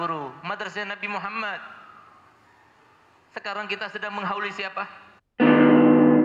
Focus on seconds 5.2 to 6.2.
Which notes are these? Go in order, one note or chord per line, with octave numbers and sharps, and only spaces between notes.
G2 D#3 B3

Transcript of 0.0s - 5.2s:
guru, madrasahnya Nabi Muhammad. Sekarang kita sedang menghauli siapa?